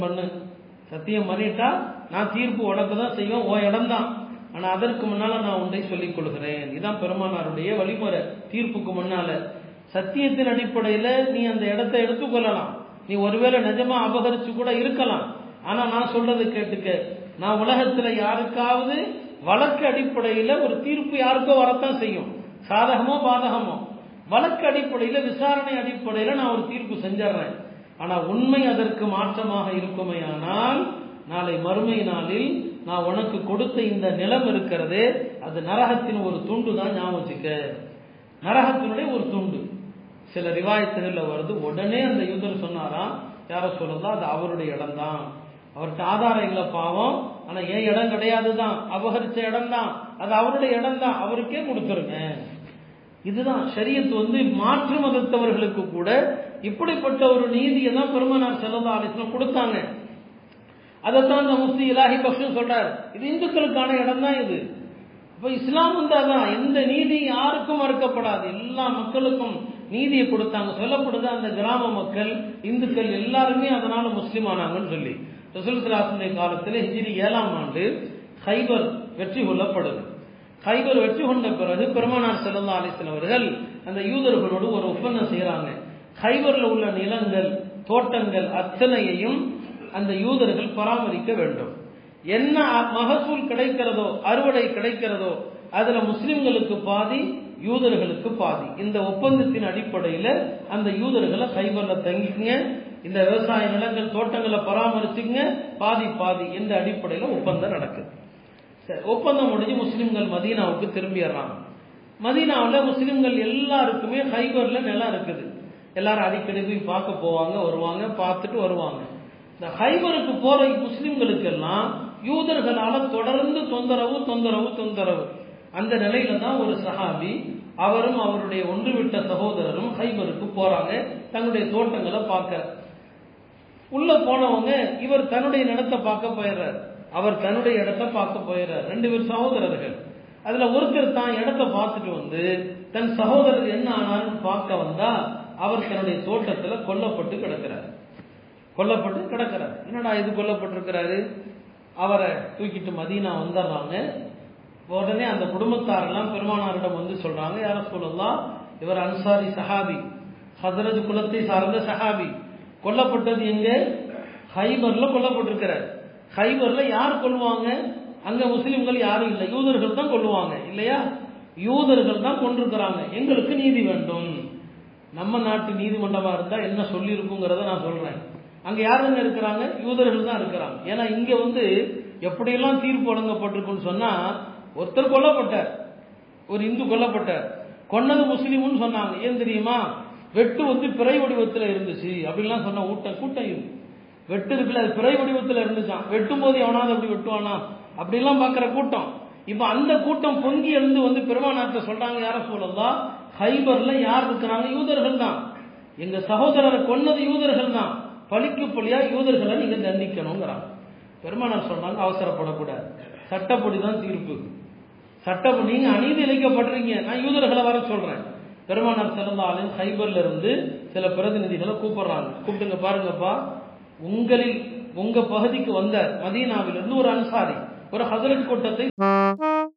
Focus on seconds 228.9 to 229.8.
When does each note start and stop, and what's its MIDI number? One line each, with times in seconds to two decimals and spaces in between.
229.00 229.30 55
229.41 229.62 63